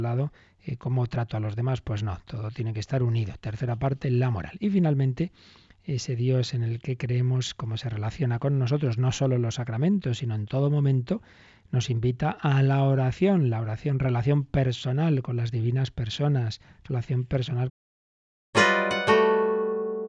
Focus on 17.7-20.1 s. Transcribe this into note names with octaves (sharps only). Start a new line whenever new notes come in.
F#3 G3 F4 B4 D5 D#5
F#5
G3 A3 F#4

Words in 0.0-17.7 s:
lado eh, cómo trato a los demás. Pues no, todo tiene que estar unido. Tercera parte, la moral. Y finalmente, ese Dios en el que creemos, cómo se relaciona con nosotros, no solo en los sacramentos, sino en todo momento, nos invita a la oración, la oración, relación personal con las divinas personas, relación personal